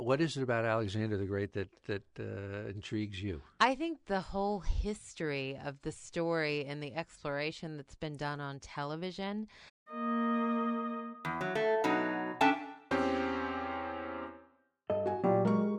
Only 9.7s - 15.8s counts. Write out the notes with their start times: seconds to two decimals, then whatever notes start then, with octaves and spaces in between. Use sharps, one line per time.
9.92 A#3 D#5
11.25 E2
11.41 F#3
11.55 A3
11.84 B2 F#3 D#4
12.41 C#4 D4 A4 E5 G5 A5
12.91 E2 C4 C#4 G4 G6
14.90 G2 A4 D#5
15.06 F#4 G#5
15.24 A#2 F#3 G3 F4
15.45 G#3 G4 A#4 C#6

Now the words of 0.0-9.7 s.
What is it about Alexander the Great that that uh, intrigues you? I think the whole history of the story and the exploration that's been done on television